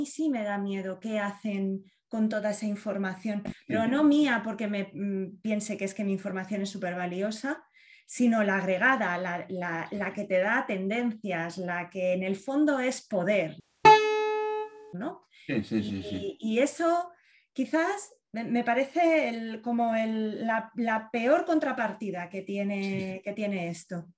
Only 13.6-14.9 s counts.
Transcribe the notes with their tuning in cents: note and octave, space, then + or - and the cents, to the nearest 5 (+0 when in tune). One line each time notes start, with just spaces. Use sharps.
A4 -45